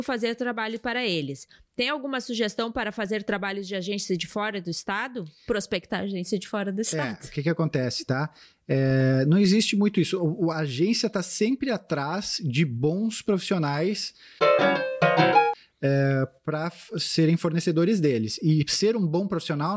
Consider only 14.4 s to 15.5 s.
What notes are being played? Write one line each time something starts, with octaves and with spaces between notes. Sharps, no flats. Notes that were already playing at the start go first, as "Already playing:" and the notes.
F4 A4 C5 D5 D#5
F#3 G3 A3 C#4 E4 C#5
C5
F3 B4 C#5 D#5
B2 F#3 E4 C5 F#5 A#5
A#4 G#5